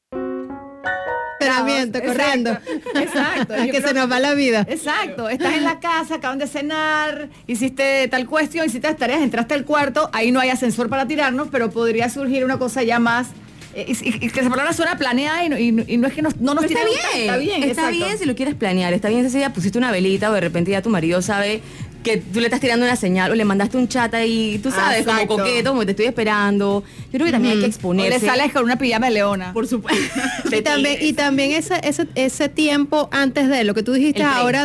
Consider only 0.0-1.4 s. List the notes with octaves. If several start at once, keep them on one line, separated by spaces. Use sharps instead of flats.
C4 F#4
C#4
C#5 F#5 F#6 A6 A#6
B4 D#5 A#5